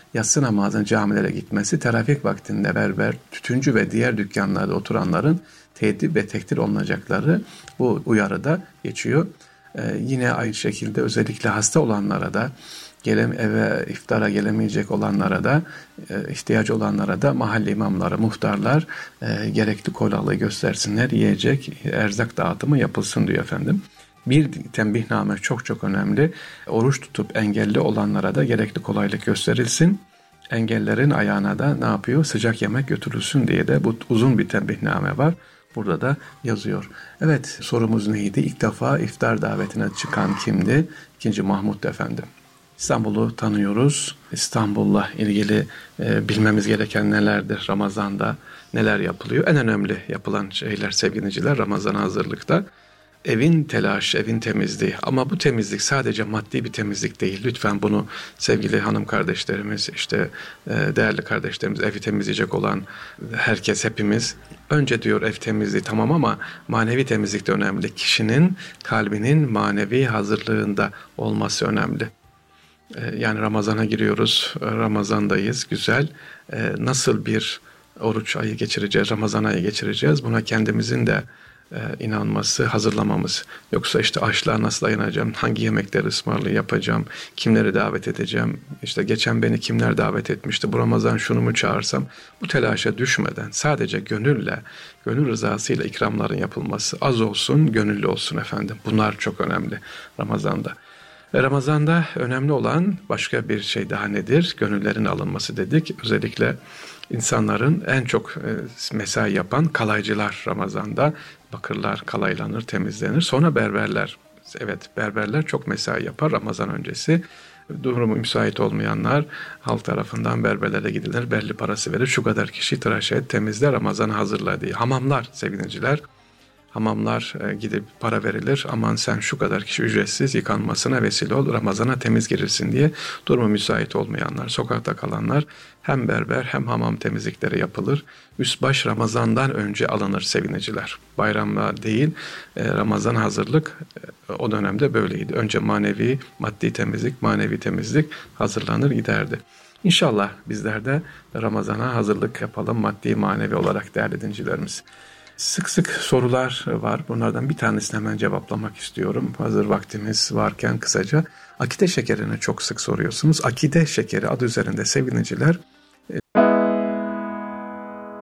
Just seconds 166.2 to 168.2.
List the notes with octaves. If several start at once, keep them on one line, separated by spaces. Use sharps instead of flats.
G#3 B3 E4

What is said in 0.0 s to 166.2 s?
yatsı namazın camilere gitmesi, trafik vaktinde berber, tütüncü ve diğer dükkanlarda oturanların tehdit ve tektir olunacakları bu uyarıda geçiyor. Ee, yine aynı şekilde özellikle hasta olanlara da gelem eve iftara gelemeyecek olanlara da e, ihtiyacı olanlara da mahalle imamları, muhtarlar e, gerekli kolaylığı göstersinler, yiyecek, erzak dağıtımı yapılsın diyor efendim. Bir tembihname çok çok önemli. Oruç tutup engelli olanlara da gerekli kolaylık gösterilsin. Engellerin ayağına da ne yapıyor? Sıcak yemek götürülsün diye de bu uzun bir tembihname var. Burada da yazıyor. Evet sorumuz neydi? İlk defa iftar davetine çıkan kimdi? İkinci Mahmut Efendi. İstanbul'u tanıyoruz. İstanbul'la ilgili e, bilmemiz gereken nelerdir Ramazan'da, neler yapılıyor? En önemli yapılan şeyler sevgiliciler Ramazan hazırlıkta evin telaşı, evin temizliği. Ama bu temizlik sadece maddi bir temizlik değil. Lütfen bunu sevgili hanım kardeşlerimiz, işte e, değerli kardeşlerimiz, evi temizleyecek olan herkes, hepimiz. Önce diyor ev temizliği tamam ama manevi temizlik de önemli. Kişinin kalbinin manevi hazırlığında olması önemli. E, yani Ramazan'a giriyoruz, Ramazan'dayız, güzel. E, nasıl bir oruç ayı geçireceğiz, Ramazan ayı geçireceğiz? Buna kendimizin de inanması, hazırlamamız. Yoksa işte açlığa nasıl dayanacağım, hangi yemekleri ısmarlı yapacağım, kimleri davet edeceğim, işte geçen beni kimler davet etmişti, bu Ramazan şunu mu çağırsam, bu telaşa düşmeden sadece gönülle, gönül rızasıyla ikramların yapılması az olsun, gönüllü olsun efendim. Bunlar çok önemli Ramazan'da. Ve Ramazan'da önemli olan başka bir şey daha nedir? Gönüllerin alınması dedik. Özellikle insanların en çok e, mesai yapan kalaycılar Ramazan'da bakırlar kalaylanır, temizlenir. Sonra berberler. Evet berberler çok mesai yapar Ramazan öncesi. Durumu müsait olmayanlar halk tarafından berberlere gidilir. Belli parası verir. Şu kadar kişi tıraş et, temizle Ramazan hazırla diye. Hamamlar sevgiliciler hamamlar e, gidip para verilir. Aman sen şu kadar kişi ücretsiz yıkanmasına vesile ol. Ramazana temiz girirsin diye durumu müsait olmayanlar, sokakta kalanlar hem berber hem hamam temizlikleri yapılır. Üst baş Ramazan'dan önce alınır sevineciler. Bayramla değil e, Ramazan hazırlık e, o dönemde böyleydi. Önce manevi, maddi temizlik, manevi temizlik hazırlanır giderdi. İnşallah bizler de Ramazan'a hazırlık yapalım maddi manevi olarak değerli dincilerimiz. Sık sık sorular var. Bunlardan bir tanesini hemen cevaplamak istiyorum. Hazır vaktimiz varken kısaca. Akide şekerini çok sık soruyorsunuz. Akide şekeri adı üzerinde seviniciler e,